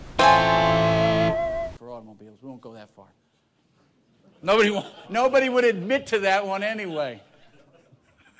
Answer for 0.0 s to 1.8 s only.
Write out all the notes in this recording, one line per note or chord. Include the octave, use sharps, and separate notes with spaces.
E3 C4 F4 A4 C#5 E5 G#5